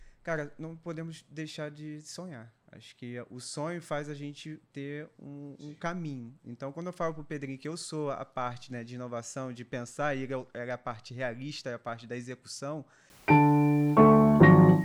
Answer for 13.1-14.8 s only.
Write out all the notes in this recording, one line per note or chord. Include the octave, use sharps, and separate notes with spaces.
D3 A5 D7
D2 A3 C#6
G#1 F3 F#3 C#6 A#6